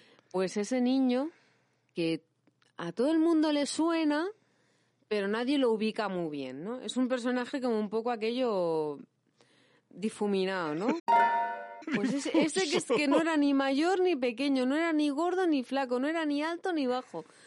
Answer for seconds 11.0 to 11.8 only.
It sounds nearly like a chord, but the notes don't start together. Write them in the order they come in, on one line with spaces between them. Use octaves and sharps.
A#5 F5 D5 B4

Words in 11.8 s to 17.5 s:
Pues ese, ese que es que no era ni mayor ni pequeño, no era ni gordo ni flaco, no era ni alto ni bajo.